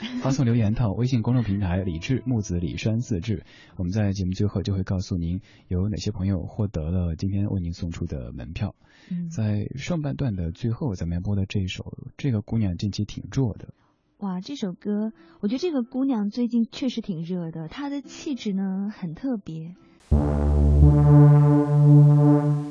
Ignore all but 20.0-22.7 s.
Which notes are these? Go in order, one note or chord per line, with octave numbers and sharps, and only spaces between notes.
D2
D3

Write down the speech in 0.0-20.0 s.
发送留言到微信公众平台李志木子李山四志，我们在节目最后就会告诉您有哪些朋友获得了今天为您送出的门票。嗯，在上半段的最后，咱们要播的这一首，这个姑娘近期挺热的。哇，这首歌，我觉得这个姑娘最近确实挺热的，她的气质呢很特别，